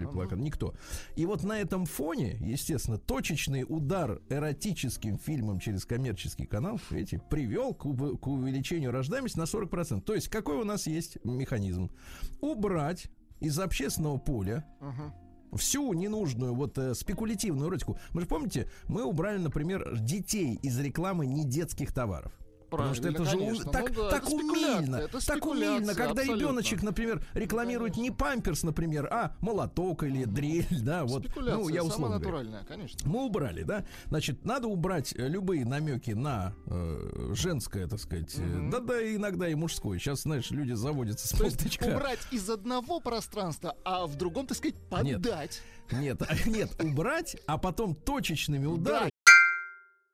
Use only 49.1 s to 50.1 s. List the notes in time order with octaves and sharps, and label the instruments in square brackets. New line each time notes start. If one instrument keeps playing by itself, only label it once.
[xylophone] F6 G6 B6 C7 D7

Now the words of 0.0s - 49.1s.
плакаты. Никто. И вот на этом фоне, естественно, точечный удар эротическим фильмом через коммерческий канал, видите, привел к, к увеличению рождаемости на 40%. То есть какой у нас есть механизм? Убрать из общественного поля Мгм. Всю ненужную вот э, спекулятивную эротику. Вы же помните, мы убрали, например, детей из рекламы недетских товаров. Потому что это Правильно, же конечно. так, Ну да, так это умильно, это так умильно, когда абсолютно. ребеночек, например, рекламирует не памперс, например, а молоток или дрель, да, вот. Ну, я условно натуральная, конечно. Мы убрали, да? Значит, надо убрать э, любые намеки на э, женское, так сказать. э, Да-да, иногда и мужское. Сейчас, знаешь, люди заводятся с То есть убрать из одного пространства, а в другом, так сказать, Нет. Нет, нет, убрать, а потом точечными ударами.